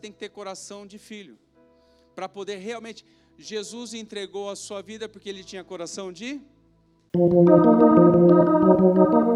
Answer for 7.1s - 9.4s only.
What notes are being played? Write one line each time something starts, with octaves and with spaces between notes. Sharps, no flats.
F3
F3
D#4
A#3
D#4
F3
F3
D#4
D#4
F#3
F#3
D#4
A#3